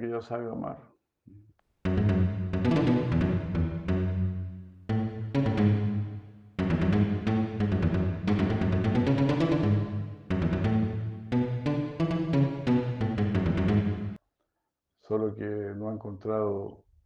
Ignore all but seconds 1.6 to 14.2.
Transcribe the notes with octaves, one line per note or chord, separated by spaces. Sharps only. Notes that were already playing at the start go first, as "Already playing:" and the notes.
F#2
G#2
F#2
F#2
B2
E3
D3
B2
E2
F#2
E2
F#2
A2
C#3
A2
G#2
F#2
E2
F#2
G#2
A2
G#2
F#2
E2
F#2
G#2
F#2
A2
F#2
F#2
A2
B2
C#3
C#3
D3
E3
D3
G#2
F#2
E2
F#2
A2
B2
D3
E3
E3
C#3
B2
A2
G#2
F#2
E2
F#2
G#2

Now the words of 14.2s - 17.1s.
solo que no ha encontrado